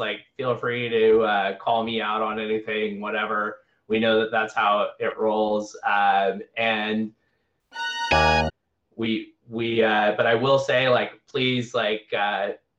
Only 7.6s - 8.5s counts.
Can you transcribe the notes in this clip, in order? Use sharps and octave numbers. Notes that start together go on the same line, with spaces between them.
A#5 F#6
D#2 A#3 E4 G#5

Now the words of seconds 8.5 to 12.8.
we we uh, but i will say like please like uh,